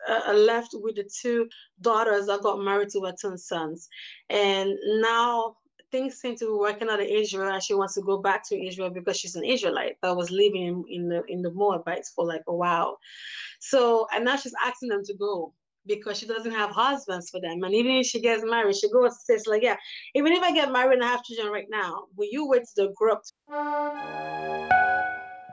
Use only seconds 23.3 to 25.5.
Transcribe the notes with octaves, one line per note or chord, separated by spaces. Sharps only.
D4
D#2 G#5
F#5